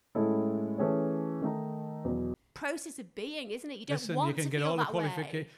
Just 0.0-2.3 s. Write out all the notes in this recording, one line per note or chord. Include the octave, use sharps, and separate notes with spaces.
A2 G#3 C#4 E4 A4
E3 A3 C#4 G#4 C#5
D#3 A3 D#4
E2 B2 F#3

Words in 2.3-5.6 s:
process of being, isn't it? You don't Listen, want you can to get all the qualifications.